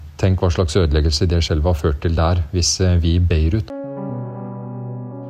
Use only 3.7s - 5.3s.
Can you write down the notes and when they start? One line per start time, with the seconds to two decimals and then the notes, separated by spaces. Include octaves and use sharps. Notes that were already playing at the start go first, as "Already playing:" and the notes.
Already playing: C#4
3.84 C#3
3.96 G3
4.09 B2
4.35 G3
4.73 G4
5.11 C#4